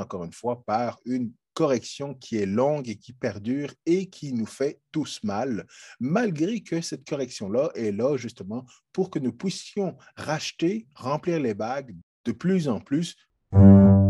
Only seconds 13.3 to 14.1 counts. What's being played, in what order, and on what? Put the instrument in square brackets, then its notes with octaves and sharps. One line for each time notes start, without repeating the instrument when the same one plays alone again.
[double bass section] G2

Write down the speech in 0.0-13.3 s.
encore une fois par une correction qui est longue et qui perdure et qui nous fait tous mal, malgré que cette correction-là est là justement pour que nous puissions racheter, remplir les bagues de plus en plus